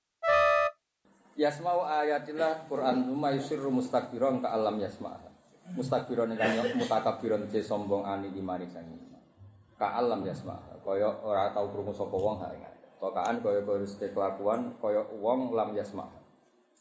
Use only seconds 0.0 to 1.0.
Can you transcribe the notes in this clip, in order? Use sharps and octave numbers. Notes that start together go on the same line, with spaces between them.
D5 E5 D#6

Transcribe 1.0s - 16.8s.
Yasmau ayatilah Quran cuma yusiru mustakbiron ke alam yasma. Mustakbiron yang mutakabiron jadi sombong ani dimanis yang. Sang iman. Ka alam yasma, kaya ora tau krungu sapa wong ha ing ayat. Tokaan kaya kaya kelakuan kaya wong lam yasma.